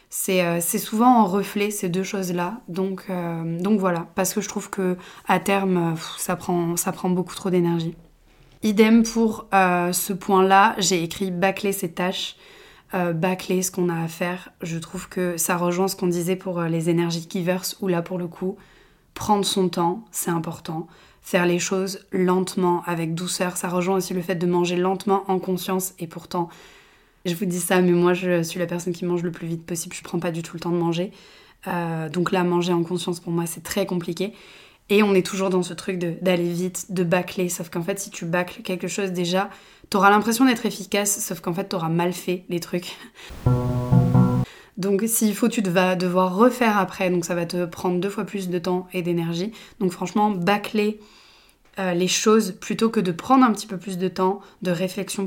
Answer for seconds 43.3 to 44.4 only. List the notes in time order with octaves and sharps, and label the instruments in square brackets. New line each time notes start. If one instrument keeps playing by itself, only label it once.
[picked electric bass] B2
B2
B2 F3
B2 F#3